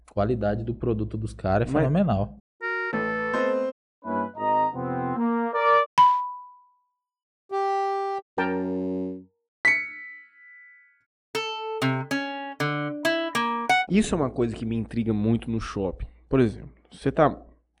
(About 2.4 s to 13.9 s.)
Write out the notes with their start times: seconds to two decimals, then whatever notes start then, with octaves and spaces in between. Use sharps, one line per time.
2.62 F#4 A#4
2.93 A1 A3 A4 B4
3.34 A3 B3 C4 C5 D#5
4.05 G2 A#3 C#4 E4 B4
4.37 G#1 D#5 A#5
4.74 F2 C3 B3 C4
5.17 A#3
5.54 A#4 D5
5.98 B5
7.52 G4
8.38 F#2 A#4 G5 A5
9.65 B6 C#7
11.35 A4
11.82 C3
12.11 C#4
12.60 D3
13.05 E4
13.35 A#3
13.69 F#5